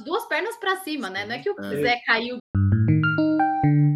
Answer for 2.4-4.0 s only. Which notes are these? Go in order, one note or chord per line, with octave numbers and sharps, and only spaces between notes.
G2
A2
D#3
F6
D#4
G5
D3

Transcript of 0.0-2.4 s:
duas pernas para cima, né? Não é que o é. Zé caiu